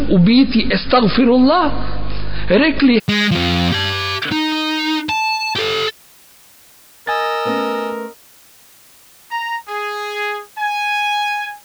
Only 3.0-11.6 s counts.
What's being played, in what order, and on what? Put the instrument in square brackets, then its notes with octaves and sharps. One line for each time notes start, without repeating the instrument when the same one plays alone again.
[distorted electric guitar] G#3
F2 F3
G4 A5
D#4
A5
G4 A4
[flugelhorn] A#4 [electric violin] D#5 E6 [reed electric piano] G#5 A6
[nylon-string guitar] A3 B3 C#4
[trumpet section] A#5
G#4
G#5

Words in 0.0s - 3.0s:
u biti estagfirullah rekli